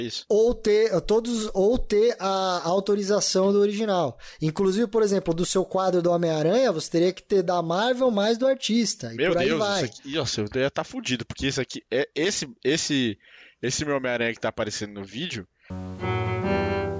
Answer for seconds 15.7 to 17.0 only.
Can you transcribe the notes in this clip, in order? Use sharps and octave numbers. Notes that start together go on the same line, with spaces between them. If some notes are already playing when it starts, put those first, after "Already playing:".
Already playing: F#2
F#2 A2 F#3
E2 G2 G3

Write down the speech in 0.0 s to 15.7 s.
isso? Ou ter, todos, ou ter a, a autorização do original. Inclusive, por exemplo, do seu quadro do Homem-Aranha, você teria que ter da Marvel mais do artista. Meu por aí Deus, vai. Isso aqui, nossa, eu ia estar tá fudido, porque isso aqui, é, esse, esse, esse meu Homem-Aranha que tá aparecendo no vídeo,